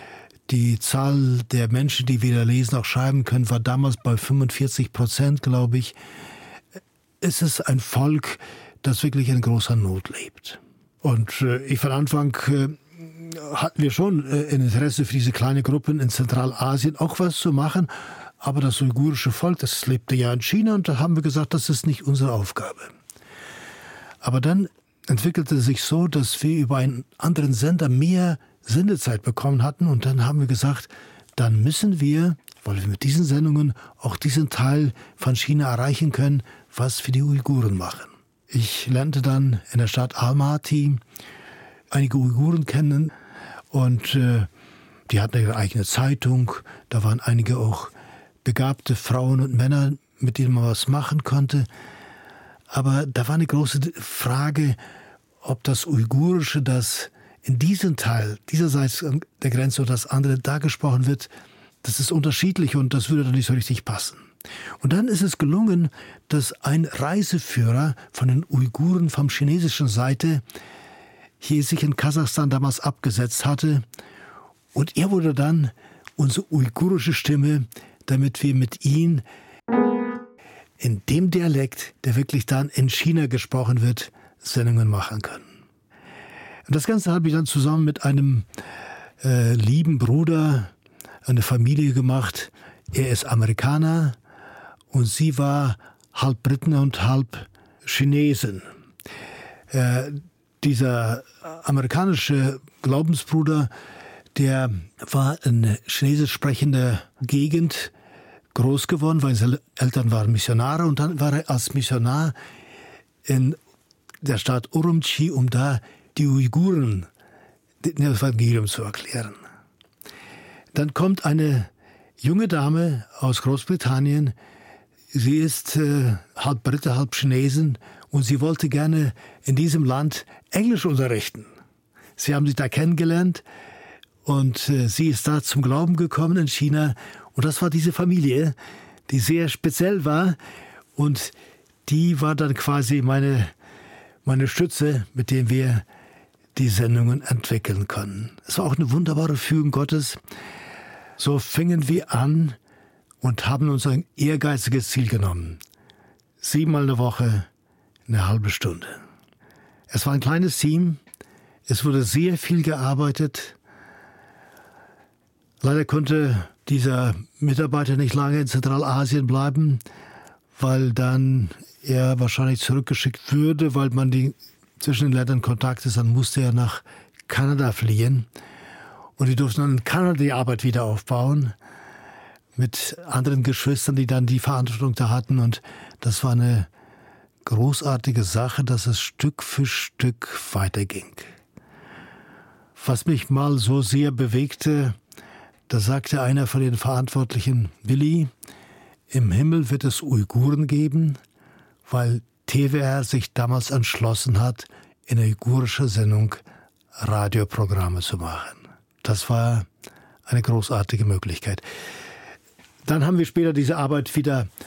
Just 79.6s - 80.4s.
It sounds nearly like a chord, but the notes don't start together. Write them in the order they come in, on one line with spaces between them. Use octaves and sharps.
A#3 B3 G#3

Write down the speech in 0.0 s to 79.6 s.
Die Zahl der Menschen, die weder lesen noch schreiben können, war damals bei 45 Prozent, glaube ich. Es ist ein Volk, das wirklich in großer Not lebt. Und äh, ich von Anfang äh, hatten wir schon äh, ein Interesse für diese kleinen Gruppen in Zentralasien auch was zu machen. Aber das uigurische Volk, das lebte ja in China und da haben wir gesagt, das ist nicht unsere Aufgabe. Aber dann entwickelte es sich so, dass wir über einen anderen Sender mehr Sendezeit bekommen hatten und dann haben wir gesagt, dann müssen wir, weil wir mit diesen Sendungen auch diesen Teil von China erreichen können, was für die Uiguren machen. Ich lernte dann in der Stadt Almaty einige Uiguren kennen und äh, die hatten ihre eigene Zeitung. Da waren einige auch begabte Frauen und Männer, mit denen man was machen konnte. Aber da war eine große Frage, ob das Uigurische, das in diesem Teil, dieserseits der Grenze oder das andere da gesprochen wird, das ist unterschiedlich und das würde dann nicht so richtig passen. Und dann ist es gelungen, dass ein Reiseführer von den Uiguren vom chinesischen Seite hier sich in Kasachstan damals abgesetzt hatte. Und er wurde dann unsere uigurische Stimme, damit wir mit ihm